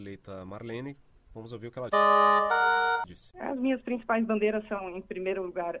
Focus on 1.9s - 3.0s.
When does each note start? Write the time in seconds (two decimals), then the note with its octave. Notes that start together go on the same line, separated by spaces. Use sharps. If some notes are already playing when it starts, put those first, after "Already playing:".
1.93 G#3 D5 D#5
2.50 A#4 F#5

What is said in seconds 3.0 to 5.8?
disse. As minhas principais bandeiras são, em primeiro lugar,